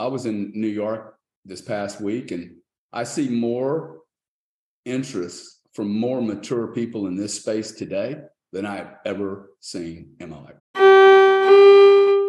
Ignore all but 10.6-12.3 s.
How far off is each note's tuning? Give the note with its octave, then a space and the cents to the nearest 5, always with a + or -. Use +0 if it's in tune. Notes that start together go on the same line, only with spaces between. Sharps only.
G4 -25
G4 +25